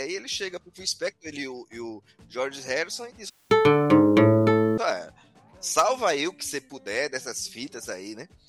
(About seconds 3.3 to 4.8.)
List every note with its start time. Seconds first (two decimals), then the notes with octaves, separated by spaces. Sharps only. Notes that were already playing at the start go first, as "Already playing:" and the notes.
3.51 A4
3.65 D3
3.90 G#2
4.17 A2
4.47 A4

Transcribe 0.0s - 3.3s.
Aí ele chega pro Phil Spector ele, e, o, e o George Harrison e diz,